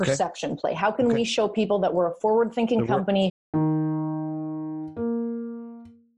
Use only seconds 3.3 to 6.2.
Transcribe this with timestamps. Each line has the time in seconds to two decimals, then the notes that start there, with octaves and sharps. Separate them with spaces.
3.54 D#3
4.97 A#3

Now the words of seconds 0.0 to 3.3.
perception play. How can okay. we show people that we're a forward thinking company?